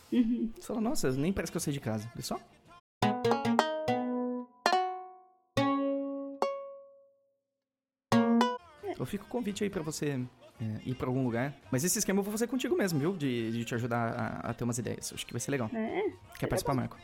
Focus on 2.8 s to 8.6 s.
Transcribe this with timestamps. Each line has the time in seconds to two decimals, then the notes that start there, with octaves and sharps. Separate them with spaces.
3.02 G#3 B3
3.25 A#3
3.31 C#4
3.45 A#3
3.59 D#4
3.88 B3
4.66 F4
4.72 F#4
5.57 C#4
6.42 C#5
8.12 A#3 C#5
8.41 B4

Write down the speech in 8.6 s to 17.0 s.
Eu fico com o convite aí pra você é, ir pra algum lugar. Mas esse esquema eu vou fazer contigo mesmo, viu? De, de te ajudar a, a ter umas ideias. Acho que vai ser legal. É, Quer participar, Marco?